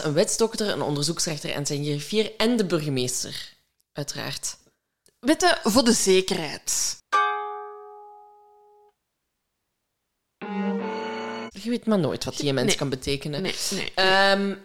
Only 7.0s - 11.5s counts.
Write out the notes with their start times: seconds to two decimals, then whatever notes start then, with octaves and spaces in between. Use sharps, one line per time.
7.13 G#4 F#5 D6 G6
10.43 G3 G#3 G#4 A#4
10.80 A#2 A4 F#6 C#7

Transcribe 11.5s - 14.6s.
Je weet maar nooit wat die een mens Nee. kan betekenen. Nee, nee. Ehm,